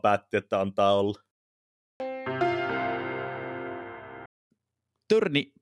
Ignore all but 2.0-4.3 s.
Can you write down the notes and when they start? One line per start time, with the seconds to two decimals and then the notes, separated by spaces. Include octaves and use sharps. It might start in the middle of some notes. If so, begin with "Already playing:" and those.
Already playing: C4
2.26 C3
2.41 F4 F5
2.69 C2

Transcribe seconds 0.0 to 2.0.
päätti, että antaa olla.